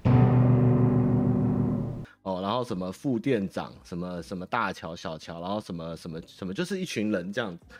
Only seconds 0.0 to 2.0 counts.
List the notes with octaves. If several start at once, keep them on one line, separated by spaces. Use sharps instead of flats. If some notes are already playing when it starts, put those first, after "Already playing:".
D#1 B2 D3 G3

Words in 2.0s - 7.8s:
哦，然后什么副店长，什么什么大乔小乔，然后什么什么什么，就是一群人这样